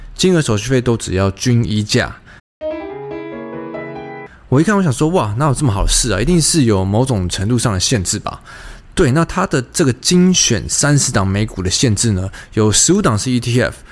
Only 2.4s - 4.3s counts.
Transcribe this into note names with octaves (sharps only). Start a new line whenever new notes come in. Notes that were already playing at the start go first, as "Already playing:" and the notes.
D#4
E4
G4
C#3 G#4
C#3 E4
A#3 C#5
E3 B4
C#3 E5
C#3 G5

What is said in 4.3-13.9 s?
我一看，我想说，哇，哪有这么好的事啊？一定是有某种程度上的限制吧？对，那它的这个精选三十档美股的限制呢，有十五档是 ETF，